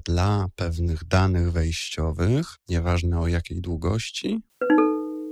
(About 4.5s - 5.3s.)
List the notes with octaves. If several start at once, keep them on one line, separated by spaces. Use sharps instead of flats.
B4
D#4
A4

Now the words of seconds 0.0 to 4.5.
dla pewnych danych wejściowych, nieważne o jakiej długości,